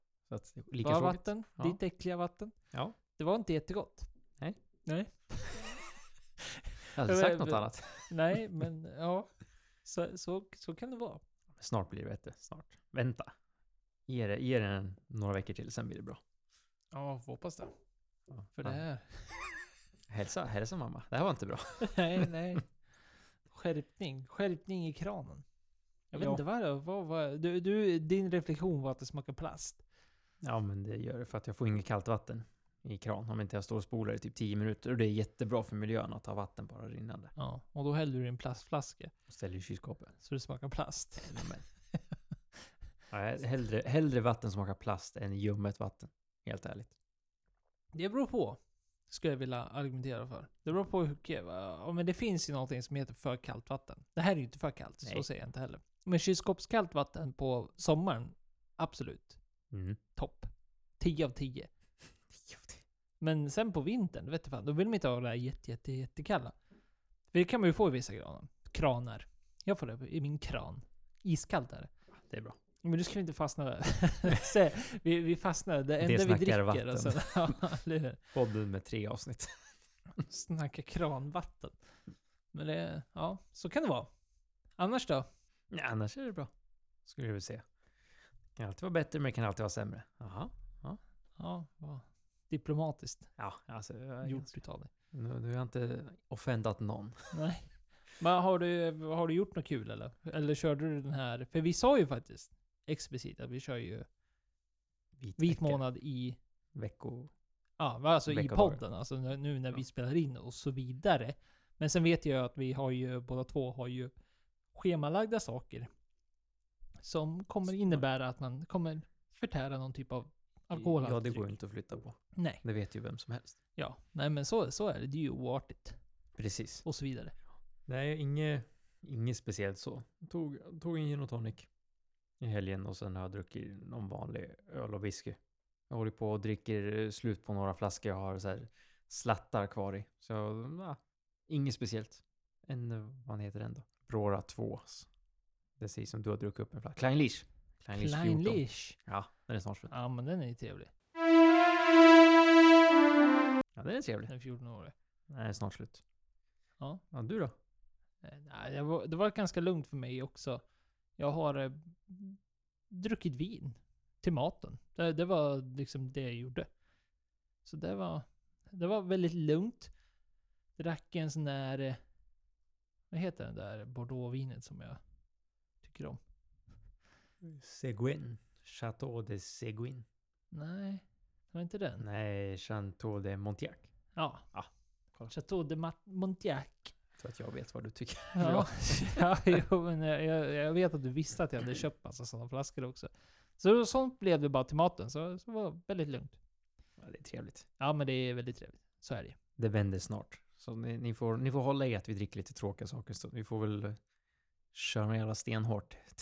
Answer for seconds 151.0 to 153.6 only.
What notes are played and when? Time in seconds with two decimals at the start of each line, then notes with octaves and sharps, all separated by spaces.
151.14 E4
151.43 F4
151.72 E4
152.29 E4
152.87 D4
153.15 C4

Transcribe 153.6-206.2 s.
Ja, den är trevlig. Den är 14 år. Den är snart slut. Ja. Ja, du då? Eh, Nej, det var, det var ganska lugnt för mig också. Jag har eh, druckit vin till maten. Det, det var liksom det jag gjorde. Så det var, det var väldigt lugnt. Drack en sån där... eh, Vad heter den där bordeauxvinet som jag tycker om? Seguin. Chateau de Seguin. Nej, det var inte den. Nej, Chateau de Montiac. Ja. Ja, kolla. Chateau de Ma- Montiac. Så att jag vet vad du tycker. Ja, ja jo, men jag, jag vet att du visste att jag hade köpt massa sådana flaskor också. Så sånt blev det bara till maten, så, så det var väldigt lugnt. Ja, det är trevligt. Ja, men det är väldigt trevligt. Så är det Det vänder snart. Så ni, ni, får, ni får hålla i att vi dricker lite tråkiga saker stund. Vi får väl köra med jävla stenhårt